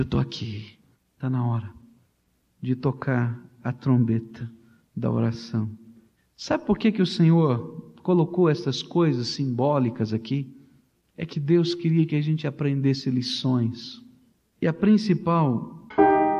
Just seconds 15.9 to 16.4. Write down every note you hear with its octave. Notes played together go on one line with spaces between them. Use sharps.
D#4 G4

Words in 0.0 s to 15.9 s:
estou aqui. Está na hora de tocar a trombeta da oração. Sabe por que, que o Senhor colocou essas coisas simbólicas aqui? É que Deus queria que a gente aprendesse lições. E a principal